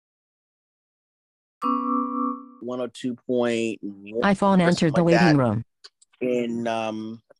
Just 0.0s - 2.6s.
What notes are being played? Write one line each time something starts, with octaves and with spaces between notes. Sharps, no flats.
B3 C#4 B4 C#6 D6 E6